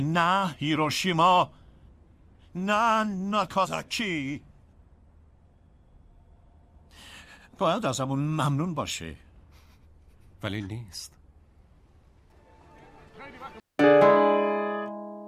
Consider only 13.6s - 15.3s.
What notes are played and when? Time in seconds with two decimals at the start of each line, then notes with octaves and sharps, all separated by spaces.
13.79 D3 G#4 D5
14.01 G#3 E4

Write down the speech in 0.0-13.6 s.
نه هیروشیما نه ناکازاکی. باید ازمون ممنون باشه. ولی نیست.